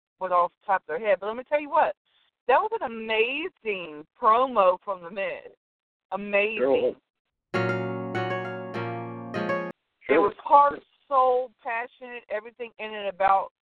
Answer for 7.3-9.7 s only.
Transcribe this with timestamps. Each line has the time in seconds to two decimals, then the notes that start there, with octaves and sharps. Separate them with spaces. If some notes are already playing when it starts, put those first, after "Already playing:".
7.54 A#2 F#3 C#4 F5
7.69 F5
8.15 A#2 F#3 C#4 F#5
8.30 C#5
8.45 F5
8.74 A#2 F3 A#3 C#4
9.34 F3 G#3 C#4 D#5
9.49 C#5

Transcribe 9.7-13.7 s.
Sure. It was heart, soul, passionate, everything in and about